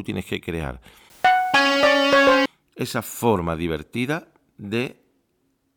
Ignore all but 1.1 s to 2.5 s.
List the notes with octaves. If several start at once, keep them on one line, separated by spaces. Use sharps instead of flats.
F#5
C#4 G#5
D5
C#5
C5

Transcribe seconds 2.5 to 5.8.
esa forma divertida de